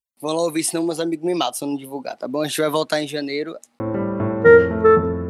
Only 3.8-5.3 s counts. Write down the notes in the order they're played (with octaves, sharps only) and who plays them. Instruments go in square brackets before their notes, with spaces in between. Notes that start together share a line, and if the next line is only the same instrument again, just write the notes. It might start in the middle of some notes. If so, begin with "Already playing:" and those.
Already playing: [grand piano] A2 C4
G3
A2
[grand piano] F2 [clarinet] A#4
[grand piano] A3
[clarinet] A4
[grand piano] F2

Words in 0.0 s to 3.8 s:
Vão lá ouvir, senão meus amigos me matam se eu não divulgar, tá bom? A gente vai voltar em janeiro.